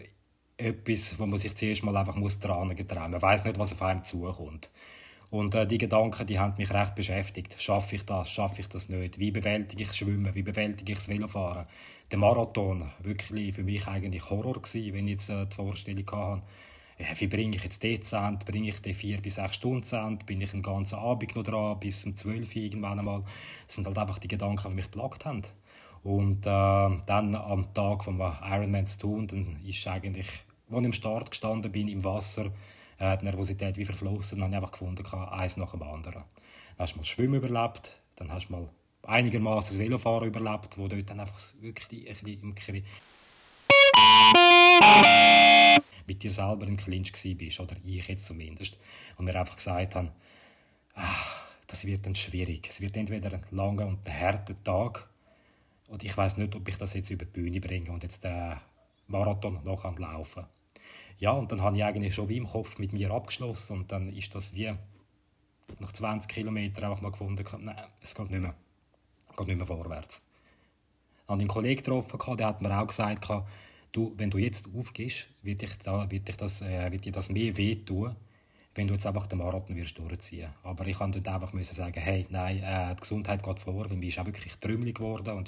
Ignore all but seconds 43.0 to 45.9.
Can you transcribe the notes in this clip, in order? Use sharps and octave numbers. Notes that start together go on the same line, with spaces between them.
C#5
A3 B5
F4
G3 G#3
D4 F5